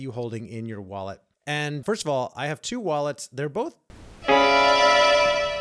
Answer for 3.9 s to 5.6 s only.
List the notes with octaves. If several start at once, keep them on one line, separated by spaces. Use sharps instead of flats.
C#4 G#4 D5 E5 F5 B5